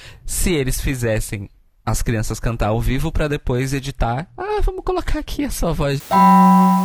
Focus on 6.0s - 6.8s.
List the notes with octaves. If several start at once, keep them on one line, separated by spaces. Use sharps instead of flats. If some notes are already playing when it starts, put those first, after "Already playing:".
F#3 E5 G5 B5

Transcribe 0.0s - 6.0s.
se eles fizessem as crianças cantar ao vivo pra depois editar. Ah, vamos colocar aqui a sua voz